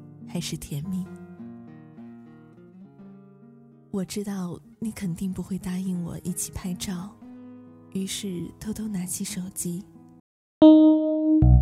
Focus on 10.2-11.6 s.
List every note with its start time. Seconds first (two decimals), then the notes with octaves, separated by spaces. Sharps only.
10.62 D#4
11.42 B1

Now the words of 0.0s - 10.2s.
还是甜蜜？我知道你肯定不会答应我一起拍照，于是偷偷拿起手机，